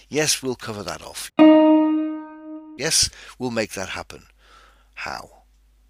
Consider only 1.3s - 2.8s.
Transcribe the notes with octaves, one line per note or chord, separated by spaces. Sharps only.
D#4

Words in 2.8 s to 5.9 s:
Yes, we'll make that happen. How?